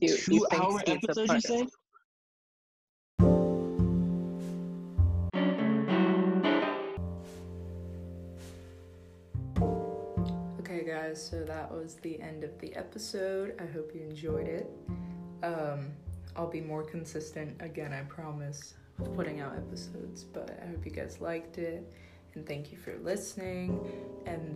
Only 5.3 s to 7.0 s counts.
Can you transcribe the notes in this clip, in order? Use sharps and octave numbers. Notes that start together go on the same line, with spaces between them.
F#3 C#4 D4
C#3 A3
F#3 G3 E4 F#4
D4 E4 G#4 C5 C#5
G4 D#5